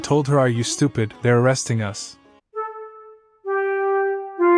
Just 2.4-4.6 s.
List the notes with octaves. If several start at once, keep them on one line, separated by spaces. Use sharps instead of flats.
A4
G4
F4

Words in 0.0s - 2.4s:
told her, Are you stupid? They're arresting us.